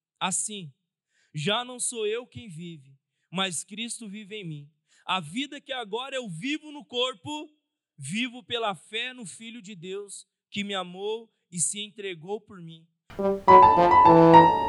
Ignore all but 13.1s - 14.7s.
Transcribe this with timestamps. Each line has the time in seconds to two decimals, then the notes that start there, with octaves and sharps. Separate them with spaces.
13.19 G3
13.47 F#3 B5
13.63 A5
13.77 F3
13.91 B5
14.05 E3 A5
14.34 A#5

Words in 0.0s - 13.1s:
Assim, já não sou eu quem vive, mas Cristo vive em mim. A vida que agora eu vivo no corpo, vivo pela fé no Filho de Deus que me amou e se entregou por mim.